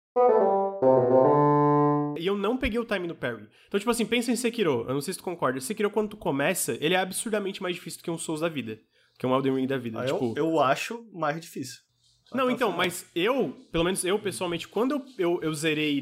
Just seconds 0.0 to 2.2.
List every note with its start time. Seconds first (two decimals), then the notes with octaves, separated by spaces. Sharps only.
0.16 B3
0.28 A3
0.40 G3
0.82 C3
0.97 B2
1.10 C3
1.24 D3